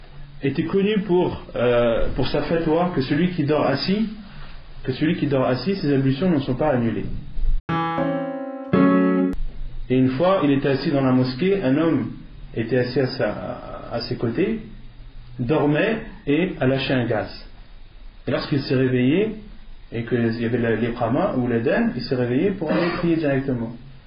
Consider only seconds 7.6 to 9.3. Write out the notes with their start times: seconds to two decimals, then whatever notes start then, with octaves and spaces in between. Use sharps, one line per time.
7.69 E3
7.98 C4 C#4 E4
8.73 F#3 A3 C#4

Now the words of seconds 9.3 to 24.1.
Et une fois, il était assis dans la mosquée, un homme était assis à, ses côtés, dormait et a lâché un gaz. Et lorsqu'il s'est réveillé, et qu'il y avait l'éprama ou l'Eden, il s'est réveillé pour aller prier directement.